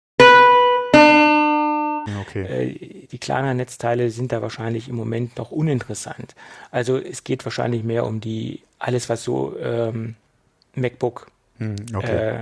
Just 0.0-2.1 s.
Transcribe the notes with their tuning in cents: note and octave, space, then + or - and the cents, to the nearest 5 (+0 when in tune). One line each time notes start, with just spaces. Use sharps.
B4 -5
D4 +40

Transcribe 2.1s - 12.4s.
Okay. Äh, die kleineren Netzteile sind da wahrscheinlich im Moment noch uninteressant. Also es geht wahrscheinlich mehr um die, alles was so ähm, MacBook, mhm. okay.